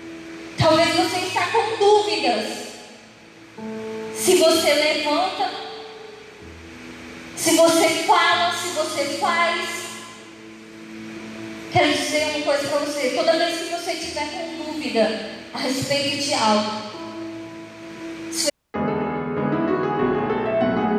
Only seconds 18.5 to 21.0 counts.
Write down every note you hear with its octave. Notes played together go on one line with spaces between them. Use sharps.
E2 D3 G#3 B3 G#4
A4
G#4
E2 D3 G#3 B3 G#4
E4
F#4
G#4
B1 A2 F#3 A3 F#4
G#4
A4
E5
B1 A2 F#3 A3 F#5
G#4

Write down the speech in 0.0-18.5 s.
Talvez você está com dúvidas. Se você levanta, se você fala, se você faz. Quero dizer uma coisa para você. Toda vez que você estiver com dúvida a respeito de algo, se